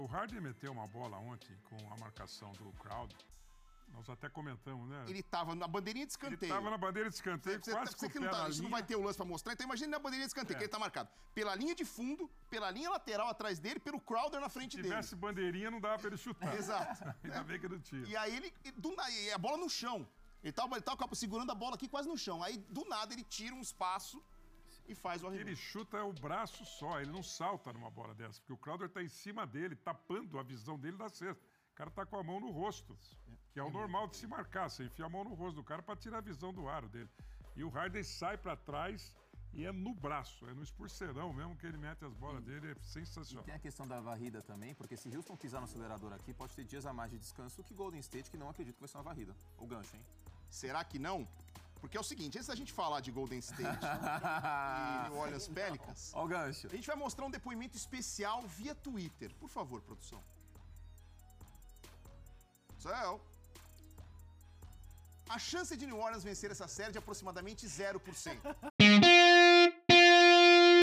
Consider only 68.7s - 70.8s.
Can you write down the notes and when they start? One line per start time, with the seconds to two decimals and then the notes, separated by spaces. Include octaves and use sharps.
68.80 G#3
69.03 F4
69.90 F4